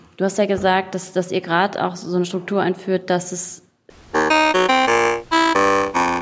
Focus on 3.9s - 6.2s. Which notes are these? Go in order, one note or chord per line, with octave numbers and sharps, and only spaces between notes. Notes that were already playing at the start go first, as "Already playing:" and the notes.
D#2
D#4
F#3
C4
A#2
E4
G2
F2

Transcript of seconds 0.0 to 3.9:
du hast ja gesagt, dass, dass ihr gerade auch so eine Struktur einführt, dass es,